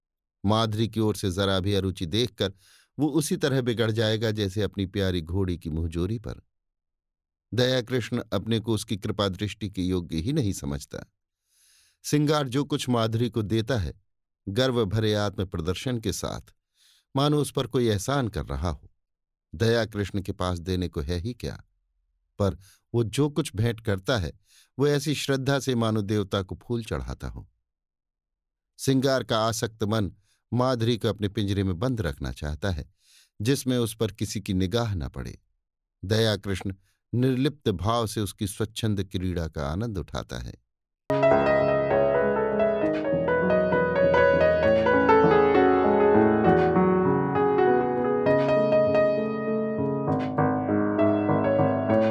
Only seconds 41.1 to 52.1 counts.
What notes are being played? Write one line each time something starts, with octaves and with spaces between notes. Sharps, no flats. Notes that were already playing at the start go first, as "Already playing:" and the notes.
Already playing: C#3 D#5
E5
C#2
D#5
C#2
D#5
C#2 C#5
B4
G#3
A4
G#3
E5
D#3 D#5
C#5
E1
B4
F#3
D#5
E1 B4
C#5
E1
B4
C#5
E1
D#5
A2 C#5
B4
C#4
A4
A1
G#4
C#4 F#4
G#3
G#4
A2
E2 F#4
F#3
C#3
C#3 G#4
F#4
B3
F#4
B3
G#4
C#3 D#5
D#5
A3
D#5
C#3
D#5
A3
A3
C#3
G#1
G#1
G#2
G#2 E5
G#1
C#5
G#1
A2 C#5